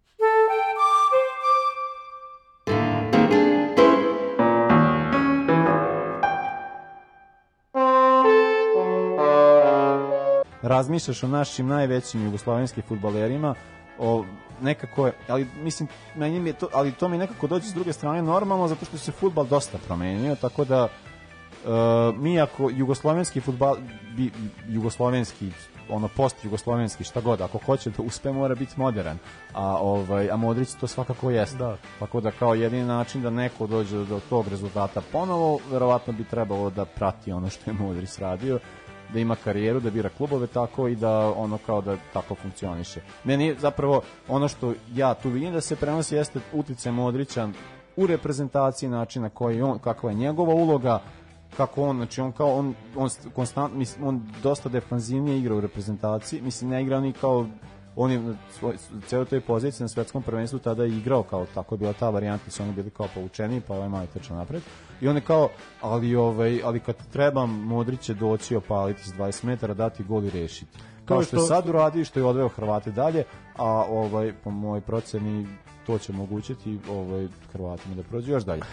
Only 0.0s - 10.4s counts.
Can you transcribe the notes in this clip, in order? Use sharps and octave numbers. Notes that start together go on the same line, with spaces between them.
A4
G5
D6
C5
D6
D#2 A2 D3
D#3 G#3 A#3 C4
D4 G#4
G#3 C#4 E4 B4 C5
A#2
D#2
C#4
E3
G#1
G5
C4
A4
F#3
D3
C#3
C#5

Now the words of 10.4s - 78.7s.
razmišljaš o našim najvećim jugoslovenskim futbalerima, o, nekako je, ali mislim, meni je to, ali to mi nekako dođe s druge strane normalno, zato što se futbal dosta promenio, tako da Uh, mi ako jugoslovenski futbal bi, jugoslovenski ono post jugoslovenski šta god ako hoće da uspe mora biti modern a ovaj a Modrić to svakako jeste Da. tako da kao jedini način da neko dođe do tog rezultata ponovo verovatno bi trebalo da prati ono što je Modrić radio da ima karijeru, da bira klubove tako i da ono kao da tako funkcioniše. Meni zapravo ono što ja tu vidim da se prenosi jeste utice Modrića u reprezentaciji načina koji on, kakva je njegova uloga, kako on, znači on kao on on konstant mislim on dosta defanzivnije igra u reprezentaciji, mislim ne igra ni kao on je svoj, ceo toj poziciji na svetskom prvenstvu tada je igrao kao tako je bila ta varijanta su oni bili kao povučeni pa ovaj malo trčao napred. I on je kao ali ovaj ali kad treba Modrić će doći opaliti s 20 metara dati gol i rešiti. Kao što je sad uradio što je odveo Hrvate dalje a ovaj po mojoj proceni to će omogućiti ovaj Hrvatima da prođu još dalje.